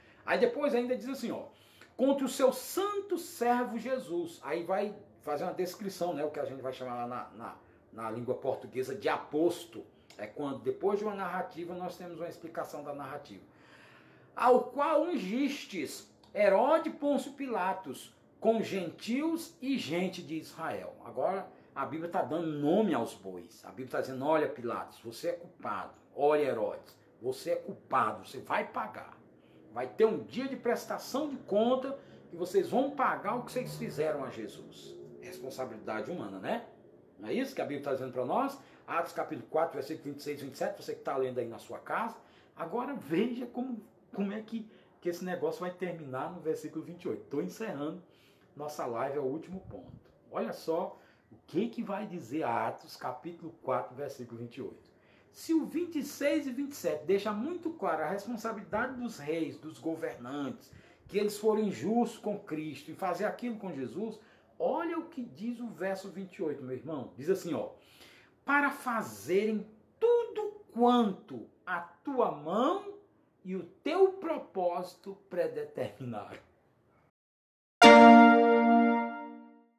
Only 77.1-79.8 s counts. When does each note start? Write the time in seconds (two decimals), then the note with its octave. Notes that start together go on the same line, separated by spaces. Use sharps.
77.82 A#3 D4 A#4 F5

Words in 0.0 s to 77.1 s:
Aí depois ainda diz assim, ó, contra o seu santo servo Jesus. Aí vai fazer uma descrição, né, o que a gente vai chamar na, na, na língua portuguesa de aposto. É quando depois de uma narrativa nós temos uma explicação da narrativa. Ao qual ungistes Herode Pôncio Pilatos, com gentios e gente de Israel. Agora a Bíblia está dando nome aos bois. A Bíblia está dizendo: olha, Pilatos, você é culpado. Olha, Herodes, você é culpado, você vai pagar. Vai ter um dia de prestação de conta que vocês vão pagar o que vocês fizeram a Jesus. Responsabilidade humana, né? Não é isso que a Bíblia está dizendo para nós? Atos capítulo 4, versículo 26 e 27, você que está lendo aí na sua casa. Agora veja como, como é que, que esse negócio vai terminar no versículo 28. Estou encerrando nossa live, é o último ponto. Olha só o que, que vai dizer Atos capítulo 4, versículo 28. Se o 26 e 27 deixa muito claro a responsabilidade dos reis, dos governantes, que eles foram injustos com Cristo e fazer aquilo com Jesus, olha o que diz o verso 28, meu irmão. Diz assim, ó: "Para fazerem tudo quanto a tua mão e o teu propósito predeterminaram."